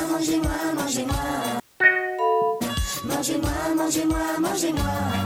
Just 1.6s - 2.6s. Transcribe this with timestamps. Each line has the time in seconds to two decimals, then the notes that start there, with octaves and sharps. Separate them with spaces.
1.80 F#4 D#5
2.19 A4 F5 B5